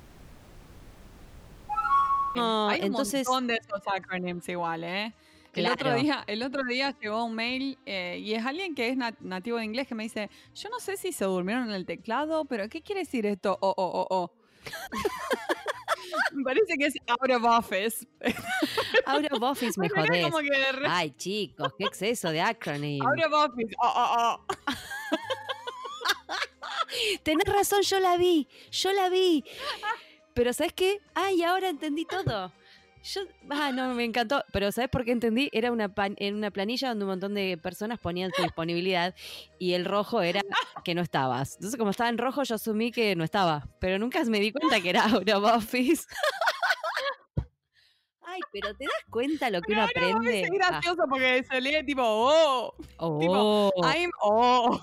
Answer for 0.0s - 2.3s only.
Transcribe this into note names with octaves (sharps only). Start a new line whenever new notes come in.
G#5
E6
F6
C#6